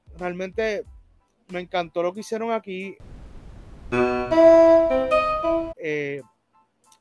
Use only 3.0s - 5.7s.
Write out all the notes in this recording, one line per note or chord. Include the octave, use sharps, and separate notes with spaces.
B2
E4
C4
D#5
E4